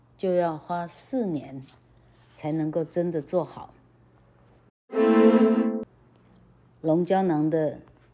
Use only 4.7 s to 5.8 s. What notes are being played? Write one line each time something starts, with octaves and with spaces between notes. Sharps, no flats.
A3 A#3 C4 E4 A4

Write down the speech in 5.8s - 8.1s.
龙胶囊的